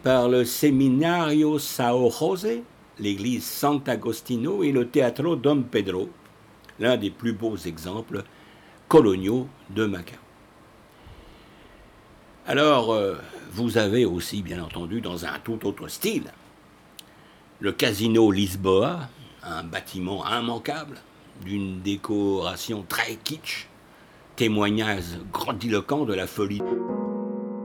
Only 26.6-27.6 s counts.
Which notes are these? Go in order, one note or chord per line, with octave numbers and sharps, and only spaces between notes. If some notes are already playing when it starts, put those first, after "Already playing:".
Already playing: F#3 A#3
F#3 A#3
G#3 B3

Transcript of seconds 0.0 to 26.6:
par le Seminario Sao José, l'église Sant'Agostino et le Teatro Dom Pedro, l'un des plus beaux exemples coloniaux de Macao. Alors, euh, vous avez aussi, bien entendu, dans un tout autre style, le Casino Lisboa, un bâtiment immanquable, d'une décoration très kitsch, témoignage grandiloquent de la folie